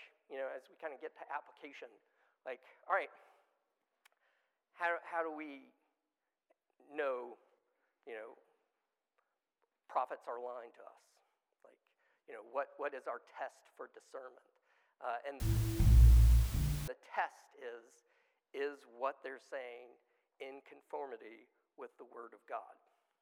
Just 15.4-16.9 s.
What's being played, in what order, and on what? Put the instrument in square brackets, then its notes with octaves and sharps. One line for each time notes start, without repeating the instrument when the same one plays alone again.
[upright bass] A2 E4
A#1 A2
D3